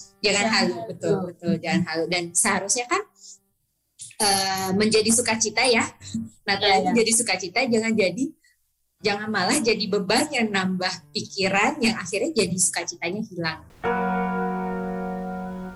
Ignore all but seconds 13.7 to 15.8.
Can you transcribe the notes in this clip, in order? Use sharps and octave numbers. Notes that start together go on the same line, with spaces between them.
F#3 A#3 F#4 A#4 B4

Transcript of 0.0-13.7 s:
Jangan halu, betul betul, jangan halu dan seharusnya kan uh, menjadi sukacita ya. Nah, ya, ya. menjadi sukacita jangan jadi jangan malah jadi beban yang nambah pikiran yang akhirnya jadi sukacitanya hilang.